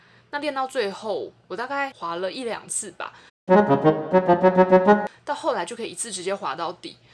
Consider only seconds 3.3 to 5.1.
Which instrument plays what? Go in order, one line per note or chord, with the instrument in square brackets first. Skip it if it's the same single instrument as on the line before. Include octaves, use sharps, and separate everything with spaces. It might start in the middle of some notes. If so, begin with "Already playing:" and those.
[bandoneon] F#3
G#3
C#3
D#3
F#3
F3
F#3
F#3
F#3
G#3